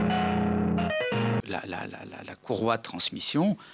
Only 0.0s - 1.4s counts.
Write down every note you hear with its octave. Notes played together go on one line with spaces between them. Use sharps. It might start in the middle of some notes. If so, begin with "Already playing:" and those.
Already playing: F2 F3 G#3
F#5
F5
D#5
B4
A#2 G#3 A#4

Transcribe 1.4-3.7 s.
la, la, la, la, courroie de transmission